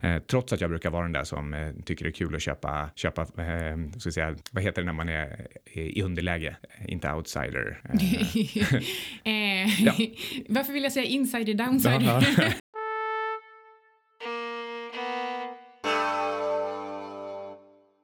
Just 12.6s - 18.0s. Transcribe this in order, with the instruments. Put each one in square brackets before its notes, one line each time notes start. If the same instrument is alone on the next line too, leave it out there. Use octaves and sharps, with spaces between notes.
[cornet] A4
[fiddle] A#3
A#3 B3
[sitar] G2 A3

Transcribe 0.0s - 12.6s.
Eh, trots att jag brukar vara den där som eh, tycker det är kul att köpa, köpa eh, ska säga, vad heter det när man är i underläge, inte outsider. Eh, ja. Varför vill jag säga insider downside?